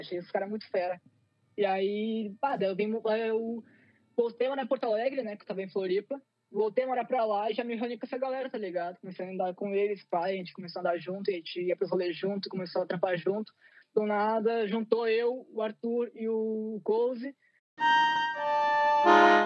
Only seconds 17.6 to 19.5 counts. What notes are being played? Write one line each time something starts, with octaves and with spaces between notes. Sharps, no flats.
A#5 G6
D5 A5
G#3 D#4 F4